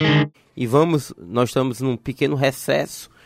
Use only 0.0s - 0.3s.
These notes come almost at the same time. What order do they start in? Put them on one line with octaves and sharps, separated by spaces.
D#3 G#3 D3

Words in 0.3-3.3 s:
e vamos, nós estamos num pequeno recesso,